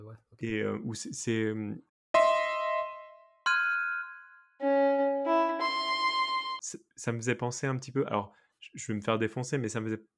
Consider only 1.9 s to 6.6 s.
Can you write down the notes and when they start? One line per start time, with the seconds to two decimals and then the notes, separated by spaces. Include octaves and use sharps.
2.14 D#5 E5 C6
3.46 C6 F6 F#6 G#6 D#7
4.61 C#4
5.26 E4
5.61 C6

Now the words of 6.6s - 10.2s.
ça me faisait penser un petit peu. Alors, je vais me faire défoncer, mais ça me faisait,